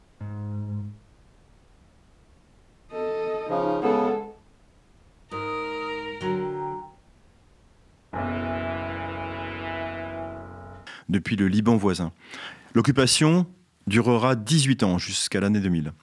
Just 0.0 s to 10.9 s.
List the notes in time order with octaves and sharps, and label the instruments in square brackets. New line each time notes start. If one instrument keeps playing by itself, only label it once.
[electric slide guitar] G#2
[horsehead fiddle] A4 D#5
[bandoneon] C#3 F3 [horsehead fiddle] D#4
[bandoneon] C#3 B3 [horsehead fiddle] G#3 A4
[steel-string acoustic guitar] G#2 [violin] A#4 [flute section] D#6
[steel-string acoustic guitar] D3 F#3 [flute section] G5 A#5
[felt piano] F#1 B1 [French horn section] E3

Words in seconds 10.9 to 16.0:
depuis le Liban voisin. L'occupation durera 18 ans jusqu'à l'année 2000.